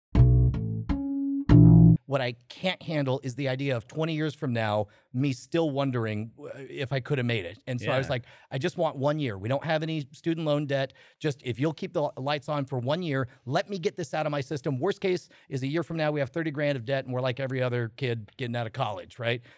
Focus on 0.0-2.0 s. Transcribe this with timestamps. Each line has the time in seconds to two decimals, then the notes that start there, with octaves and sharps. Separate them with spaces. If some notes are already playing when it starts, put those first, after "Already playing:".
0.15 B1 B2
0.54 A1
0.89 C#4
1.49 A#1 E3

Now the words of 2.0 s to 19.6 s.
What I can't handle is the idea of 20 years from now, me still wondering uh, if I could have made it. And so I was like, I just want one year. We don't have any student loan debt. Just if you'll keep the lights on for one year, let me get this out of my system. Worst case is a year from now, we have 30 grand of debt and we're like every other kid getting out of college, right?